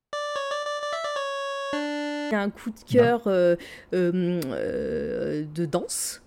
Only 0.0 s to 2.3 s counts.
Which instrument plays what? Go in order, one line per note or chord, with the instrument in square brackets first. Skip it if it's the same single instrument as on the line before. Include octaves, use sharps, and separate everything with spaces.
[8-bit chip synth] D5
C#5
D5
D5
D5
E5
D5
C#5
D4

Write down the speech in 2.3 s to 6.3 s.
est un coup de cœur euh, euh, euh, de danse,